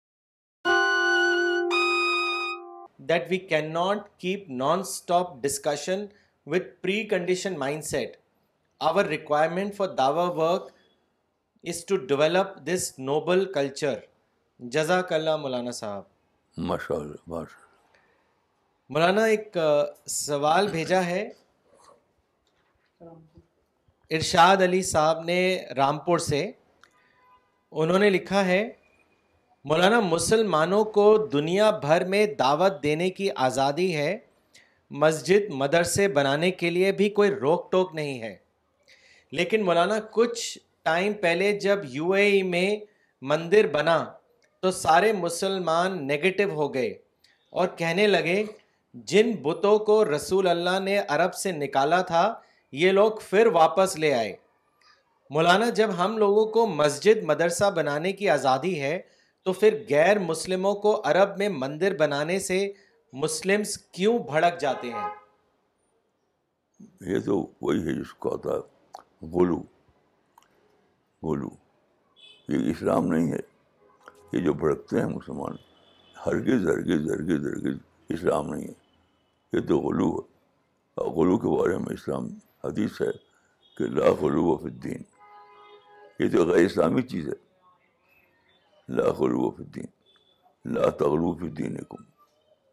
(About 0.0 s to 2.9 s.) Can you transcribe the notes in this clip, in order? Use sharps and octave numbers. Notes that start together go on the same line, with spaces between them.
F4 G4 F#6
D#6